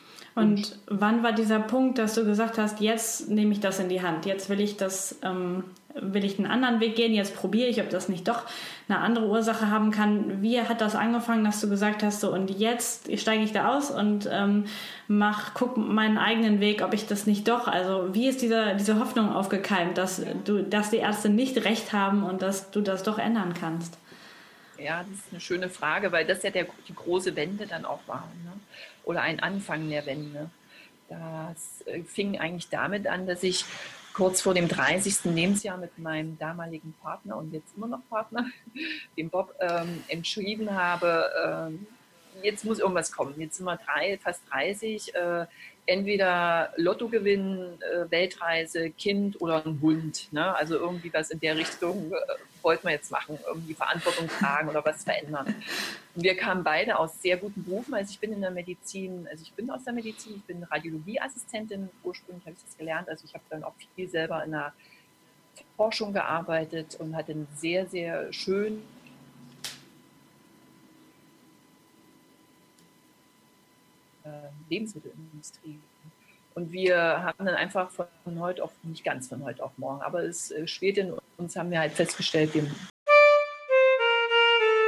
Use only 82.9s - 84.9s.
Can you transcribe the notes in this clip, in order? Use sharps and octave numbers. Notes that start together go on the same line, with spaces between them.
D5
C5
A#4
A#4
A4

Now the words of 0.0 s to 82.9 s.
und wann war dieser Punkt, dass du gesagt hast, jetzt nehme ich das in die Hand, jetzt will ich das, ähm, will ich einen anderen Weg gehen, jetzt probiere ich, ob das nicht doch eine andere Ursache haben kann. Wie hat das angefangen, dass du gesagt hast, so und jetzt steige ich da aus und ähm, mach, guck meinen eigenen Weg, ob ich das nicht doch, also wie ist diese, diese Hoffnung aufgekeimt, dass du, dass die Ärzte nicht recht haben und dass du das doch ändern kannst? Ja, das ist eine schöne Frage, weil das ja der, die große Wende dann auch war. Ne? Oder ein Anfang der Wende. Das äh, fing eigentlich damit an, dass ich kurz vor dem 30. Lebensjahr mit meinem damaligen Partner und jetzt immer noch Partner, dem Bob, ähm, entschieden habe, ähm, jetzt muss irgendwas kommen. Jetzt sind wir drei, fast 30. Äh, entweder Lotto gewinnen, äh, Weltreise, Kind oder ein Hund. Ne? Also irgendwie was in der Richtung äh, wollten wir jetzt machen, irgendwie Verantwortung tragen oder was verändern. Und wir kamen beide aus sehr guten Berufen. Also ich bin in der Medizin, also ich bin aus der Medizin, ich bin Radiologieassistentin, ursprünglich habe ich das gelernt. Also ich habe dann auch viel selber in der Forschung gearbeitet und hatte einen sehr, sehr schönen Lebensmittelindustrie. Und wir haben dann einfach von heute auf, nicht ganz von heute auf morgen, aber es äh, schwirrt in uns, haben wir halt festgestellt, wir,